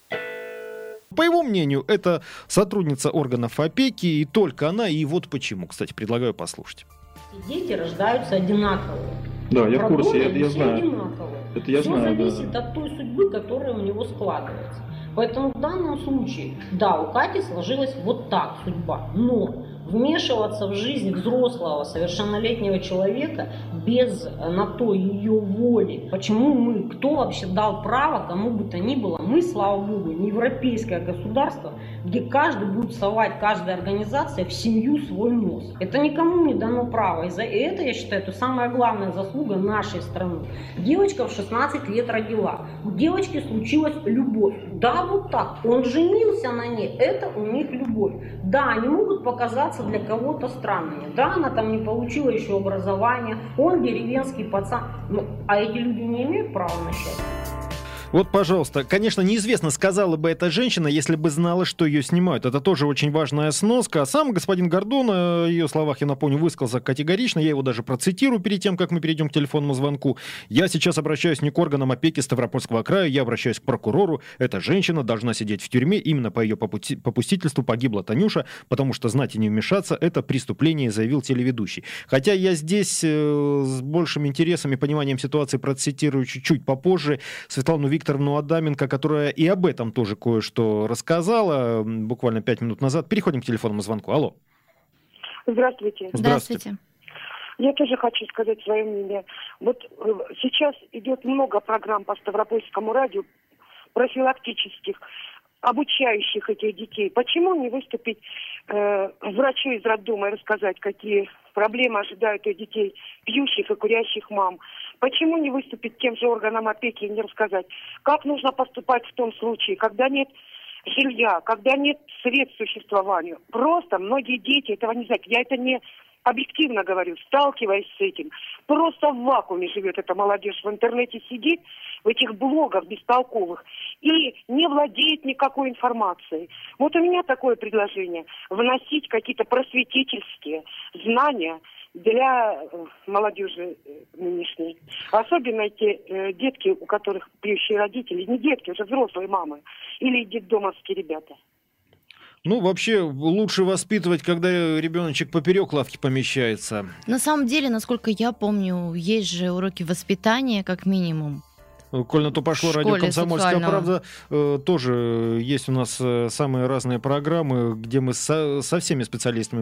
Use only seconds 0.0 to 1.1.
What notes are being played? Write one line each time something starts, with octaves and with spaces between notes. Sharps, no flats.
A4 B4 E5